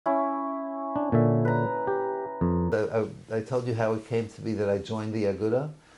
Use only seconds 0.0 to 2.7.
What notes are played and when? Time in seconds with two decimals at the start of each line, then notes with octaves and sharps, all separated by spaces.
0.06 C#4 E4
0.96 D4
1.12 A#2 D3 E5
1.45 B4 A#5
1.87 G4
2.41 F2